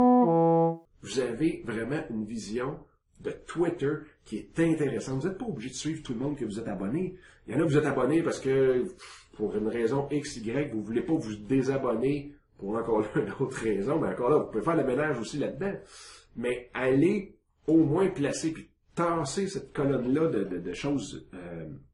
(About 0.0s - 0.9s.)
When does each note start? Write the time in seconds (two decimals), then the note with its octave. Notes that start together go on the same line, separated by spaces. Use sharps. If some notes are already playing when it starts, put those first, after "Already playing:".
Already playing: B3
0.25 E3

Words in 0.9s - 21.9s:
vous avez vraiment une vision de Twitter qui est intéressante. Vous n'êtes pas obligé de suivre tout le monde que vous êtes abonné. Il y en a vous êtes abonné parce que, pour une raison X, Y, vous voulez pas vous désabonner pour encore une autre raison, mais encore là, vous pouvez faire le ménage aussi là-dedans. Mais allez au moins placer puis tasser cette colonne-là de, de, choses euh,